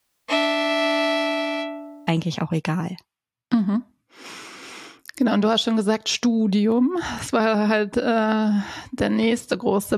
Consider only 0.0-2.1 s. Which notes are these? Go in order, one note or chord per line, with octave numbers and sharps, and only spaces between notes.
D4 E5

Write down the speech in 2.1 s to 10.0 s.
eigentlich auch egal. Mhm. Genau, und du hast schon gesagt Studium. Das war halt äh, der nächste große